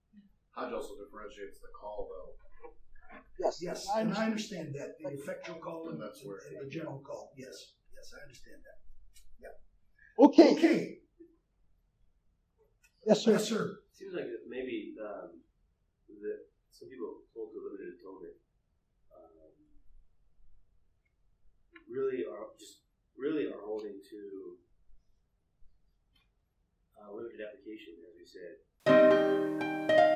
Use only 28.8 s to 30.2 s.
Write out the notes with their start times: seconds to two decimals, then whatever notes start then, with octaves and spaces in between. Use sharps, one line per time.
28.86 D#3 G3 C4 D#4 D#5
29.10 G4
29.61 G5
29.89 D#5
29.98 F5